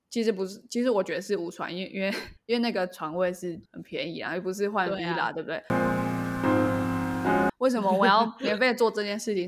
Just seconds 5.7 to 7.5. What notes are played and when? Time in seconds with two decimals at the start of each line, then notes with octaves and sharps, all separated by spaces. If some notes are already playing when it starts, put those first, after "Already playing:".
Already playing: A#2 F3 G#3 C4
6.43 G#2 F3 C4
7.25 F3 G#3 C#4 F#4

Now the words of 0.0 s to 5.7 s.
其实不是，其实我觉得是无床，因为因为 因为那个床位是很便宜啊，又不是换对 villa，、啊对不对？